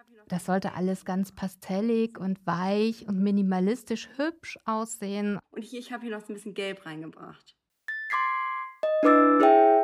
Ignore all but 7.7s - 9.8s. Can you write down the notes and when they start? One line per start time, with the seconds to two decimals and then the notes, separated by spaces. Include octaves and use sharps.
7.88 A6
8.10 C6 D6 G#6 B6 C7
8.83 D#5
9.03 D4 E4 B4 D6 E6 A6
9.40 E4 G#4 C#5 E5 G5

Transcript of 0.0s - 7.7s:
Das sollte alles ganz pastellig und weich und minimalistisch hübsch aussehen. Und hier, ich habe hier noch so ein bisschen Gelb reingebracht.